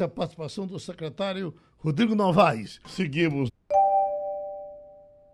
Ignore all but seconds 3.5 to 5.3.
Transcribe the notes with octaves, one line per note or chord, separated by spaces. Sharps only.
D5 G5